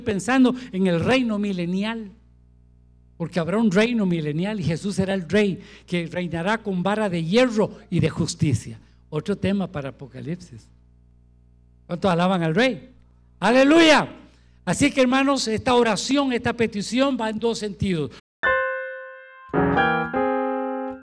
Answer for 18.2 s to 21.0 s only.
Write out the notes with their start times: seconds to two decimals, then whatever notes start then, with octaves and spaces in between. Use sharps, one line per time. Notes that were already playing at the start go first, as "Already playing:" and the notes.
18.43 C5 C6 F#6 A6
19.54 B1 E2 C#3
19.76 E3 A#3 G5 F6 G6 G#6
20.14 C4 G#4